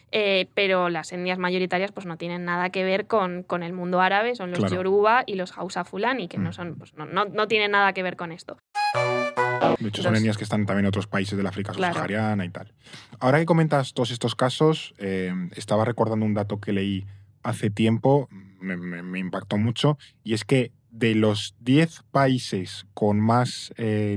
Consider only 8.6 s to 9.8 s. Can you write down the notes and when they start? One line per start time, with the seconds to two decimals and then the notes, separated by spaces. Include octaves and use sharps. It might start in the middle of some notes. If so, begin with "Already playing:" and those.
8.75 G#5
8.94 B2 D5
9.37 B2 B4
9.61 F#2 A#2 E3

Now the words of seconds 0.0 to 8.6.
eh, pero las etnias mayoritarias pues no tienen nada que ver con, con el mundo árabe, son los Claro. Yoruba y los Hausa Fulani, que Mm. no son, pues, no, no, no tienen nada que ver con esto.